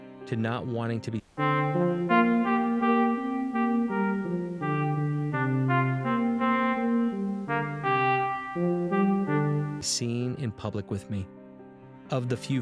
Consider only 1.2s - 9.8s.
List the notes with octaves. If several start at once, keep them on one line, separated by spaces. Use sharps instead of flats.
D3 C4
F3
A#3 F4
A#3 G4
A#3 G4
C4
A#3 G4
G3 A#4
F3
D3 G4
D3
C3 D4
F4
A#3 C4
A#3 C4
A#3
G3
D3 A#3
C3 G4
F3
G3 G4
D3 D4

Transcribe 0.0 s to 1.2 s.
to not wanting to be